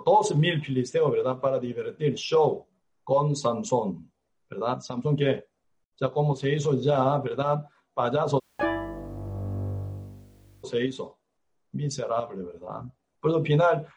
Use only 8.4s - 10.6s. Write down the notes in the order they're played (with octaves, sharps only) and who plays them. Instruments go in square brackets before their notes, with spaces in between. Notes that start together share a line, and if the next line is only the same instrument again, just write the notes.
[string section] G1 [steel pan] E4 D5 G#5